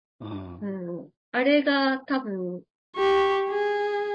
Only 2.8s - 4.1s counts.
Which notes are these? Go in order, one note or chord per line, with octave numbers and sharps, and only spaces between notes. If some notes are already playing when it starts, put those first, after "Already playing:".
G4 C#6
G#4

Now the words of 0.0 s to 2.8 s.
うんうん。あれが多分、